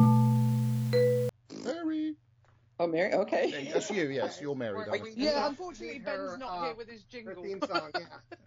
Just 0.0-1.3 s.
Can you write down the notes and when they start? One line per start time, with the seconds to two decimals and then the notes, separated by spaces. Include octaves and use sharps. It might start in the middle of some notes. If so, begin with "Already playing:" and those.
Already playing: B2 A3
0.93 B4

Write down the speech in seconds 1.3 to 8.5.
Mary. Oh, Mary. Okay. That's you. Yes, you're Mary. We're- darling. Yeah, unfortunately, her, Ben's not uh, here with his Her jingle. theme song, yeah.